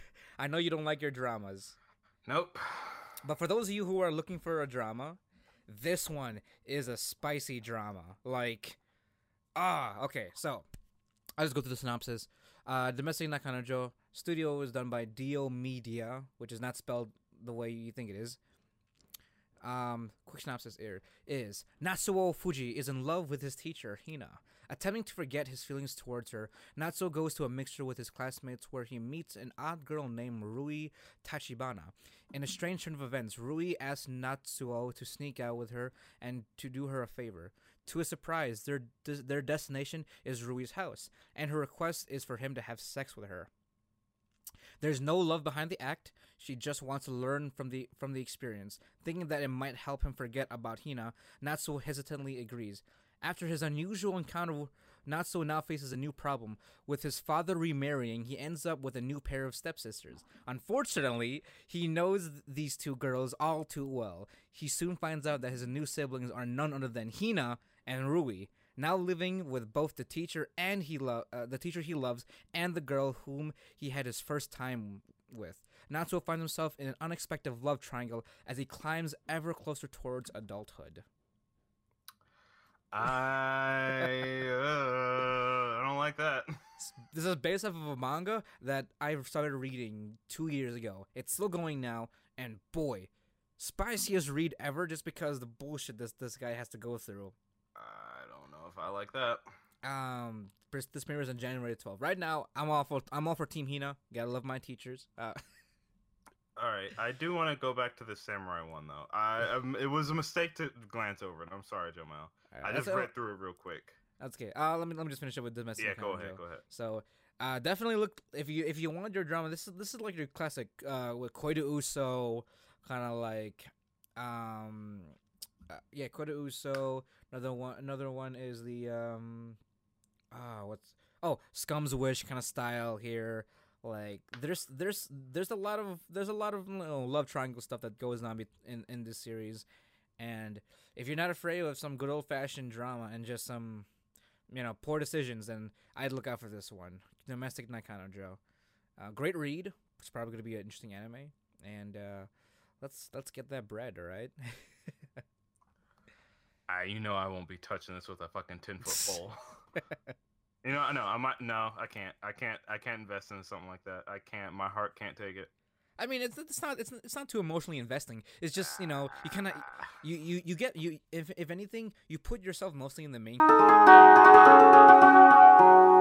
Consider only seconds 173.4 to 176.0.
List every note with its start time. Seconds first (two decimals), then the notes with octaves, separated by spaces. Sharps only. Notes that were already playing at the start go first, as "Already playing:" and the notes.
Already playing: D#4
173.49 A4
173.59 G#3
173.69 G#4
173.87 D#4 F#4
174.16 G#3 G#4
174.24 F#4
174.34 G#4
174.45 C#4 A4
174.60 A4
174.73 C#4 G#4
174.88 F#4
175.02 C#4 F#4
175.31 C#4
175.59 F#3